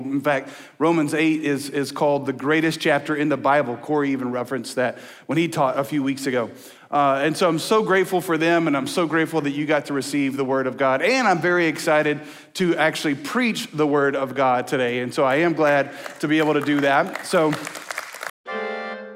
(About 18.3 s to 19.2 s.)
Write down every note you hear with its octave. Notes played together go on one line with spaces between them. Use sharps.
G#3 A3 G4 C5 D5 F5